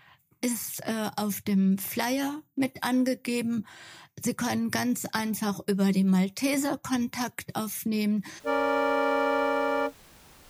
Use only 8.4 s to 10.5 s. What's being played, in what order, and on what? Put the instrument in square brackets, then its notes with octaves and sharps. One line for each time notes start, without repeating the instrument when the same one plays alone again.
[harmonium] C#4 A#4 D5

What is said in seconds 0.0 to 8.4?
ist äh, auf dem Flyer mit angegeben. Sie können ganz einfach über die Malteser Kontakt aufnehmen.